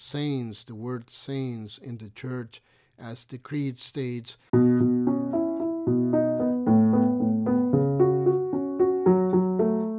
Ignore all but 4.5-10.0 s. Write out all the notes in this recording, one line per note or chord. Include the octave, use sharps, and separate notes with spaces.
B2
B2
C#4
E4
E4
B2
D#4
B3
A2
B3
A2
B3
C#3
F#4
F#4
C#4
F#4
F#3
F#3
A3